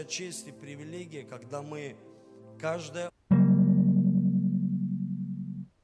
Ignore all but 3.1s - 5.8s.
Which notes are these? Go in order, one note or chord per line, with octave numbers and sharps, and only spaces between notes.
C#3 F#3 G3 A#3